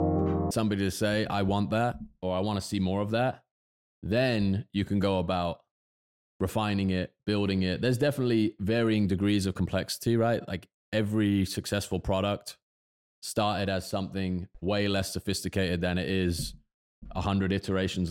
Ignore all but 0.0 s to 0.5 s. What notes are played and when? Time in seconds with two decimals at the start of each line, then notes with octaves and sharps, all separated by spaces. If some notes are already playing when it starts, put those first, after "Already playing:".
Already playing: F2 D#3
0.15 G3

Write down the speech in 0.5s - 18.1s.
somebody to say, I want that or I want to see more of that, then you can go about refining it, building it. There's definitely varying degrees of complexity, right? Like every successful product started as something way less sophisticated than it is 100 iterations